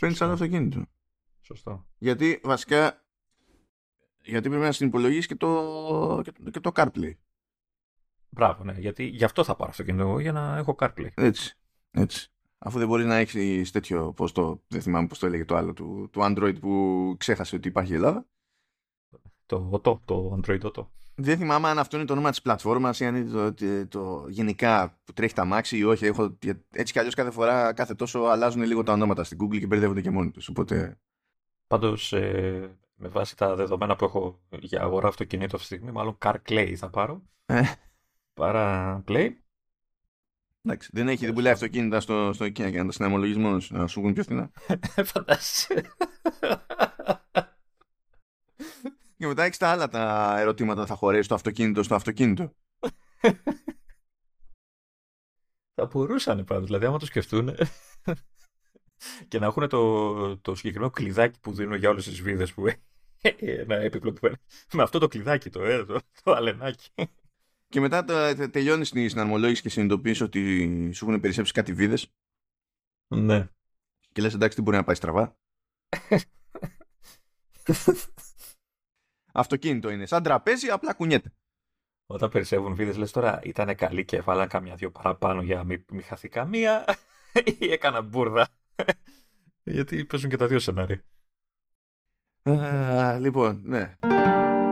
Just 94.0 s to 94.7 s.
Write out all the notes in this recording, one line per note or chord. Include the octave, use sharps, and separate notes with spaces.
A#3
G4
D4
G3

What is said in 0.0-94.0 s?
Παίρνεις άλλο αυτοκίνητο. Σωστό. Γιατί βασικά. Γιατί πρέπει να συνυπολογίσει και το, και, το, και το CarPlay. Μπράβο, ναι. Γιατί γι' αυτό θα πάρω αυτοκίνητο εγώ, για να έχω CarPlay. Έτσι. Έτσι. Αφού δεν μπορεί να έχεις τέτοιο. Πώς το, δεν θυμάμαι πώς το έλεγε το άλλο του, του Android που ξέχασε ότι υπάρχει η Ελλάδα. Το Auto, το Android Auto. Δεν θυμάμαι αν αυτό είναι το όνομα της πλατφόρμας ή αν είναι το, το, το, γενικά που τρέχει τα μάξι ή όχι. Έχω, έτσι κι αλλιώς κάθε φορά, κάθε τόσο αλλάζουν λίγο τα ονόματα στην Google και μπερδεύονται και μόνοι τους. Οπότε... Πάντως, ε, με βάση τα δεδομένα που έχω για αγορά αυτοκινήτου αυτή τη στιγμή, μάλλον CarClay θα πάρω. Ε. Παρά Play. Εντάξει, δεν έχει, δεν πουλάει αυτοκίνητα στο, στο IKEA για να τα συναμολογισμός να σου βγουν πιο φθηνά. Φαντάζεσαι. Και μετά έχεις τα άλλα τα ερωτήματα θα χωρέσει το αυτοκίνητο στο αυτοκίνητο. θα μπορούσαν πάντως, δηλαδή άμα το σκεφτούν και να έχουν το, το συγκεκριμένο κλειδάκι που δίνουν για όλες τις βίδες που ένα έπιπλο που με αυτό το κλειδάκι το, ε, το, το αλενάκι. Και μετά το, τελειώνεις την συναρμολόγηση και συνειδητοποιείς ότι σου έχουν περισσέψει κάτι βίδες. Ναι. Και λες εντάξει τι μπορεί να πάει στραβά. αυτοκίνητο είναι. Σαν τραπέζι, απλά κουνιέται. Όταν περισσεύουν βίδες, λες τώρα ήταν καλή και βάλαν καμιά δυο παραπάνω για να μην, μην χαθεί καμία ή έκανα μπουρδα. Γιατί παίζουν και τα δύο σενάρια. Uh, λοιπόν, ναι.